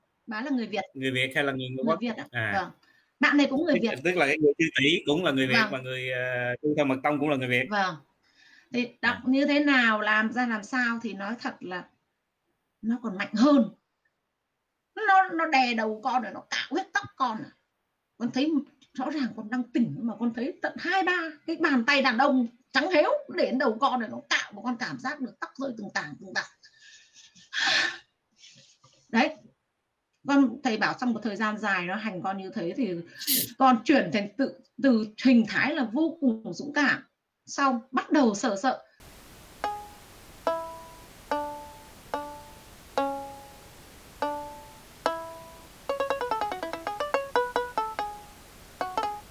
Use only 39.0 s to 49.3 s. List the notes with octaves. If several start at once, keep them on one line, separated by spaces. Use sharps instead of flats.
G#4
E4
D4
D4
C#4
D4
E4
C#5
C#5
C#5
B4
A4
G#4
F#4
E4
E4
G#4
D5
C#5
B4
B4
A4
G#4
F#4
A4
G#4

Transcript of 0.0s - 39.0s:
bà là người Việt. người Việt hay là người người, người Việt à? à. Vâng. Bạn này cũng người Việt. Tức là cái người chư tỷ cũng là người Việt vâng. và người uh, tu theo mật tông cũng là người Việt. Vâng. Thì đọc à. như thế nào làm ra làm sao thì nói thật là nó còn mạnh hơn. Nó nó đè đầu con rồi, nó cạo hết tóc con con thấy rõ ràng con đang tỉnh mà con thấy tận hai, ba cái bàn tay đàn ông trắng héo để đến đầu con rồi, nó cạo và con cảm giác được tóc rơi từng tảng từng tảng. Đấy. Con, thầy bảo trong một thời gian dài nó hành con như thế thì con chuyển thành tự, từ hình thái là vô cùng dũng cảm. Xong, bắt đầu sợ sợ.